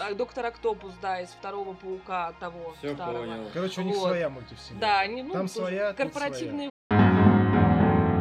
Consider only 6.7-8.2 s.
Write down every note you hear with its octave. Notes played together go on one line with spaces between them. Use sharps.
G#2
F#2
G#2
F#2
E2 G#2
F#2 A2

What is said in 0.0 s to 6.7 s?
Э, доктор Октопус, да, из второго паука того Все старого. понял. Короче, у них вот. своя мультивселенная. Да, они ну там своя, корпоративные своя.